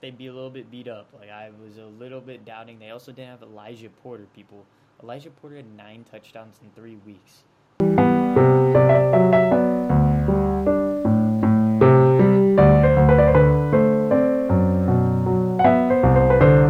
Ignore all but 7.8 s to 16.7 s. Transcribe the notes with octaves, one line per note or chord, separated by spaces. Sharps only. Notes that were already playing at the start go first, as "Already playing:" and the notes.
Already playing: E3 G3
B3
C3
C3 D5
E5
D5
F#3 E5
E5
B3 D5
D2
G3
D4
A2
A2
C3
G3
D2 D5
C5
D2
B4
D5
C5
D3 B4
A3 C5
C4 D5
F#2
B2
F#3
F#5
B3 E5
C5
C2
C5
B4
D3 C5